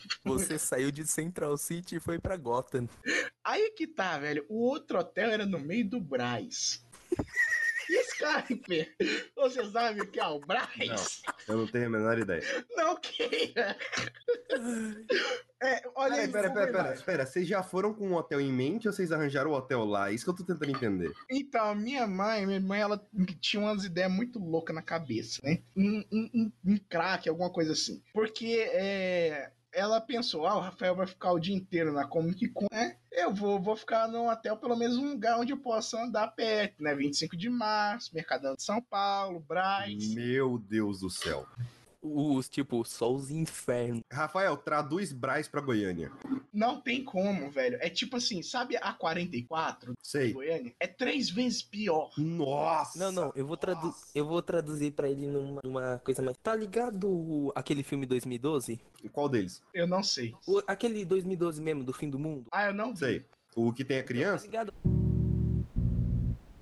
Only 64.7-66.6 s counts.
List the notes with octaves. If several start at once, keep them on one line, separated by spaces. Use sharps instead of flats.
D2 A#2 D#3 F#3
F1 A#1 B2